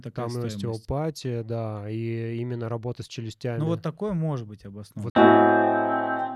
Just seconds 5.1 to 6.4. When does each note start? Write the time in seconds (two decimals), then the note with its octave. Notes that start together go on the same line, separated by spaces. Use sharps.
5.16 A2 C4 E4 F#4 D#5 G#5 A5